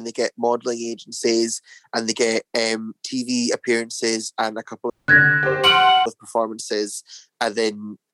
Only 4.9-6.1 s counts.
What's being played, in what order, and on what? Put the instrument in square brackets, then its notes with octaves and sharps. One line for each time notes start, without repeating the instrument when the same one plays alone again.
[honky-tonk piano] D3 [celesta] F#6 G#6 A#6
[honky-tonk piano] G4 C5
[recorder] F#5 [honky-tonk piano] C6 F6 D7 [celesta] F#7